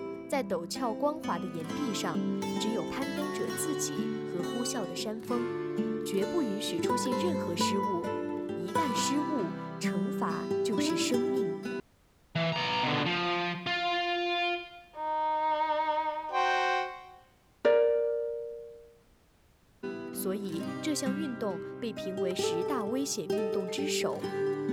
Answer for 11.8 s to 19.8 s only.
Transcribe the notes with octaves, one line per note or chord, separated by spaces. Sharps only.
E3
B3 A#5
B2 D3
F3
F4
D#4
F#4 C5 G5
A#4 D5